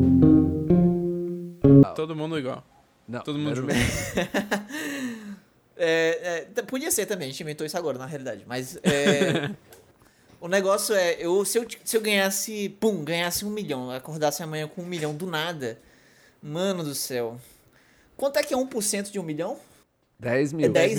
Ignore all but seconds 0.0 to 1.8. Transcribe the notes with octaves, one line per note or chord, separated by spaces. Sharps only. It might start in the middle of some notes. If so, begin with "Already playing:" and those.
Already playing: F2 C3
D#3
F3
C#3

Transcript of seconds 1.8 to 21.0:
Calma. todo mundo igual. Não, Todo mundo junto. É, é, podia ser também, a gente inventou isso agora, na realidade. Mas é, o negócio é, eu, se, eu, se eu ganhasse, pum, ganhasse um milhão, acordasse amanhã com um milhão do nada, mano do céu. Quanto é que é 1% de um milhão? 10 mil. É 10